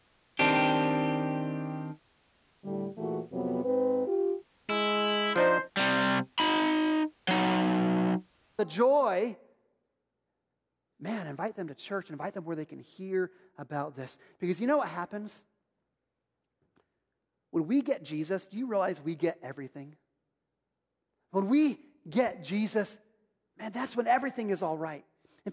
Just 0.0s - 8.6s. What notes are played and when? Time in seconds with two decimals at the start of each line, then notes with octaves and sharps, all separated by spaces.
0.39 D#3 C4 D4 G4
2.65 A2 D3 G3
2.97 A#2 E3 A3 F#4 G#4
3.32 F2 C3 F#3 B3
3.64 G#2 C4 B4
4.07 F4 G4
4.70 G#3 E4
5.36 F3 D4 D#4 C5
5.77 C3 G3
6.39 D#4 B5
7.28 F#3 D#4